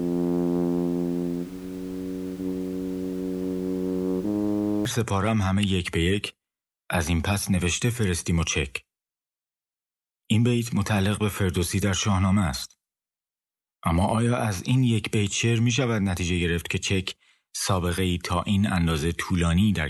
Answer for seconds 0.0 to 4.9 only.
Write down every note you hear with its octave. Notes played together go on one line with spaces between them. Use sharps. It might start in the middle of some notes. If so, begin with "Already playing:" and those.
Already playing: F2
F#2
F#2
G#2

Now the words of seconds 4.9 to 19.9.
سپارم همه یک به یک از این پس نوشته فرستیم و چک این بیت متعلق به فردوسی در شاهنامه است اما آیا از این یک بیت شعر می شود نتیجه گرفت که چک سابقه ای تا این اندازه طولانی در